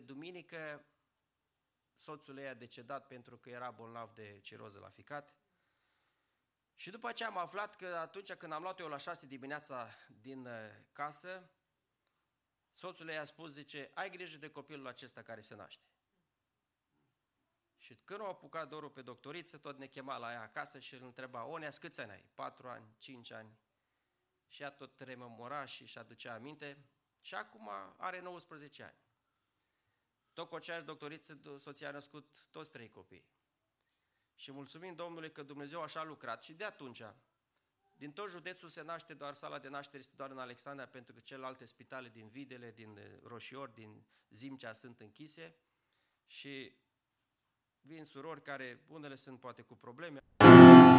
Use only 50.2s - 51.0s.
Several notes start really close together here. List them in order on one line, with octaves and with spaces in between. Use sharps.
G#2 F3 C3